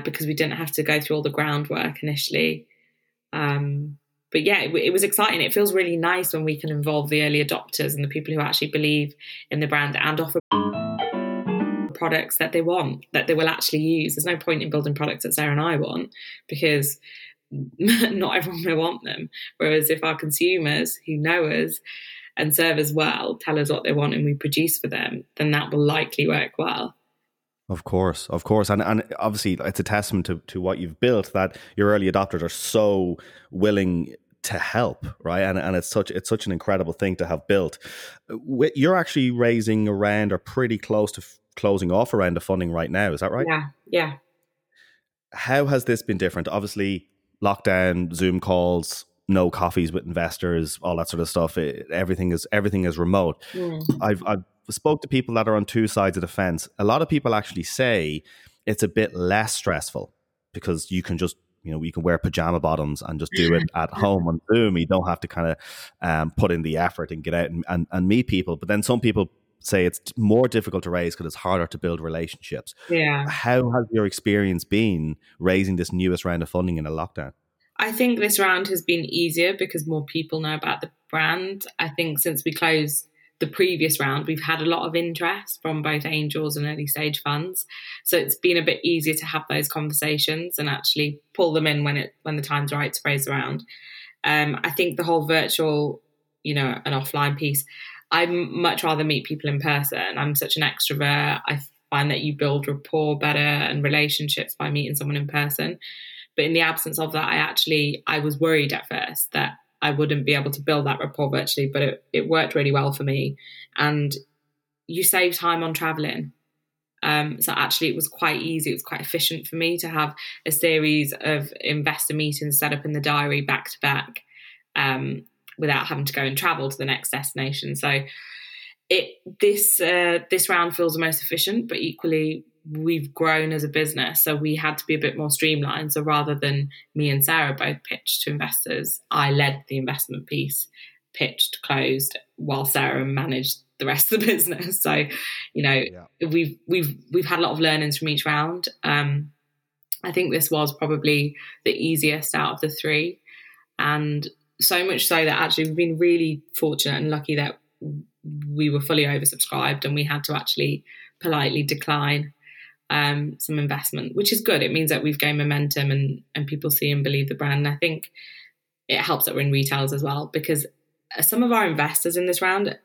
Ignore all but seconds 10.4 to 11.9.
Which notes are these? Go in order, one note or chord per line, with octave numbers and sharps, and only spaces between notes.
G2 G#3 D4 D#4 B5 C6
E2 A2 C#3 E5
A4 A#4 E5 F#5 G5
G3 B3 E4 F4 C#5
D#2 F#3 A#3 G#4 A5
G3 G#3 A#3 D4 D#4 F4